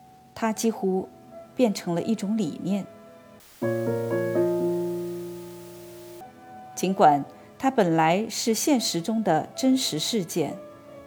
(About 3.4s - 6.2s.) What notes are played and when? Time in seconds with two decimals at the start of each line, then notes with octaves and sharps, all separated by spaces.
3.62 A#2 C#5
3.86 A#2 A#4
4.11 F3 C#5
4.35 F3 D#5
4.60 F3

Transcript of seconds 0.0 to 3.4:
它几乎变成了一种理念。